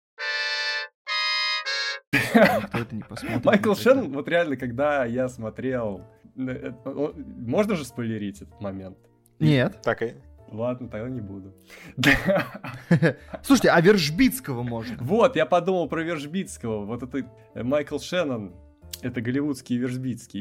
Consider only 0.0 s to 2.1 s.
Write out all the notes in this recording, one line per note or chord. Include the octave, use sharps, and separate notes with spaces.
A4 B4 C5 D5 A5
C#5 D#5 B5 C6 D#6
G#4 A#4 C5 C#5